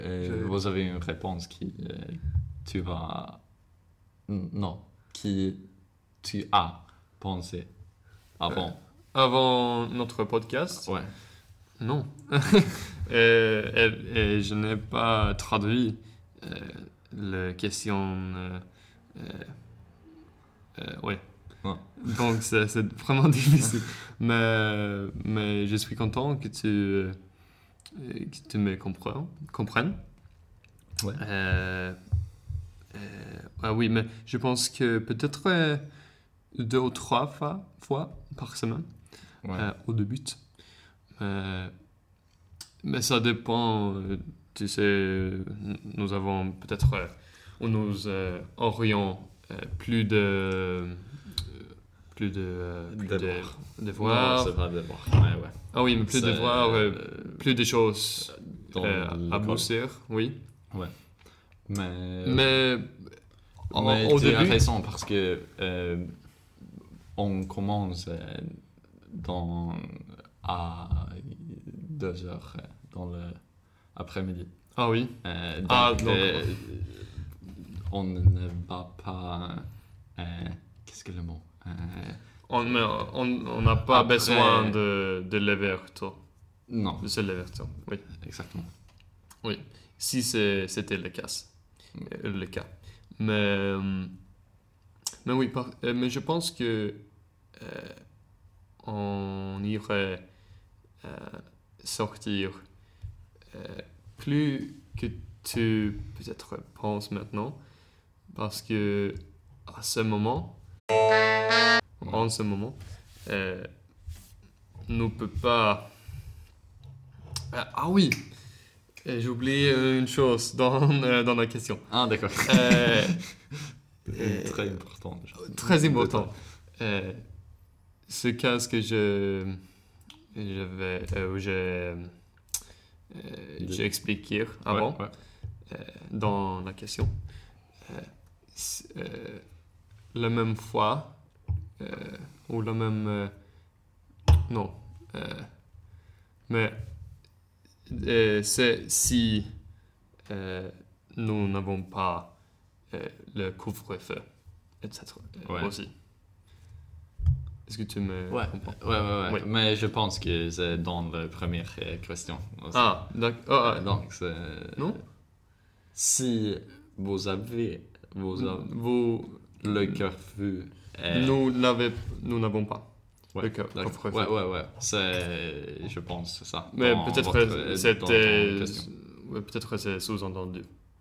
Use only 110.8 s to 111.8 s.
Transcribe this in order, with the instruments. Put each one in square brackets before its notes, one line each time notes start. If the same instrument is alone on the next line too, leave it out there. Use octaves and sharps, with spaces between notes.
[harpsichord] A2
[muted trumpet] A3
A#3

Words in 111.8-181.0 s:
en ce moment, euh, nous peut pas. Ah, ah oui, Euh, j'ai oublié une chose dans, euh, dans la question. Ah, d'accord. Euh, très important. déjà. très important. Euh, ce cas que je, je vais, euh, j'ai, euh, j'ai expliqué avant Ouais, ouais. euh, dans la question. Euh, euh, la même fois euh, ou la même non, mais c'est si nous n'avons pas le couvre-feu, etc. euh, Ouais. aussi. Est-ce que tu me Ouais, comprends? Ouais, ouais, ouais. Mais je pense que c'est dans la première euh, question. aussi. Ah, d'accord. Ah, Donc, c'est... Non? Si vous avez, vous avez Vous, le est- nous l'avez, nous n'avons pas. Ouais, le couvre-feu. ouais, ouais, ouais. C'est, je pense, c'est ça. Mais peut-être que c'était, ouais, peut-être que c'est sous-entendu.